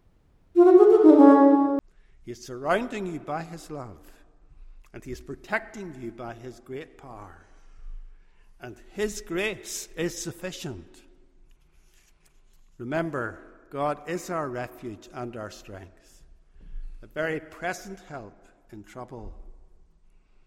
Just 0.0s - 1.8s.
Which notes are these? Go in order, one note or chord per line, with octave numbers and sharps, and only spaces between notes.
F4
F#4
G#4
A4
D#4
D4
C#4